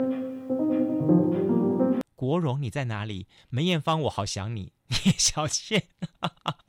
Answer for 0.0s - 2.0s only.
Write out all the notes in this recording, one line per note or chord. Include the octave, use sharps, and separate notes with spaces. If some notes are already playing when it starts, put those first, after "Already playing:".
Already playing: C4
C4
D#4
C4
C4
D#4
D#3
F3
F3
G3
A#3
G3
A#3
C4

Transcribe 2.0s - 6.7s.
国荣你在哪里？梅艳芳我好想你，聂 小倩，